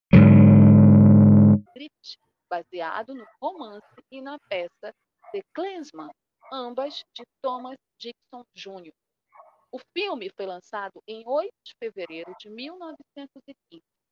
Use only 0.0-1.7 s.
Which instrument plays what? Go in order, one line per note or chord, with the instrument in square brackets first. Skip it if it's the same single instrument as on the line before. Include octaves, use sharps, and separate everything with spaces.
[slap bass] G#2 D3 F#3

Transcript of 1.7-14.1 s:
Griffith, baseado no romance e na peça The Clansman, ambas de Thomas Dixon Jr. O filme foi lançado em 8 de fevereiro de 1915.